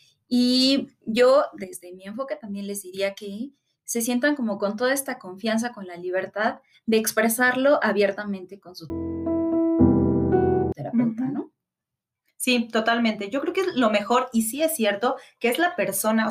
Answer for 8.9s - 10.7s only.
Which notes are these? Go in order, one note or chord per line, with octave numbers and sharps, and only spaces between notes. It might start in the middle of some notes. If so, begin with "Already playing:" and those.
Already playing: F1 E4
E4
E4
F1 E2 C3 E3 G3
F#4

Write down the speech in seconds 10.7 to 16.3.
terapeuta, ¿no? Sí, totalmente. Yo creo que es lo mejor, y sí es cierto, que es la persona, o